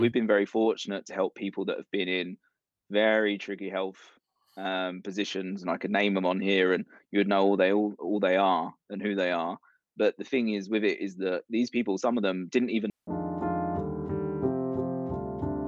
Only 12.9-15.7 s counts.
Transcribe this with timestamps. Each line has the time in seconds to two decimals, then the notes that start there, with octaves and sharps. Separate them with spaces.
13.07 F2 D#3 G#3 D4 F4
13.41 F2 D#3 G#3 D4 F4
13.74 D#2 D3 G3
14.09 D#2 D3 G3
14.42 C3 F3 C4 G4
14.75 C3 F3 C4 G4
15.09 D2 C3 G3 D4 F4
15.42 D2 C3 G3 D4 F4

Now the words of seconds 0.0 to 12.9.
we've been very fortunate to help people that have been in very tricky health um, positions, and I could name them on here, and you would know all they all, all they are and who they are. But the thing is with it is that these people, some of them didn't even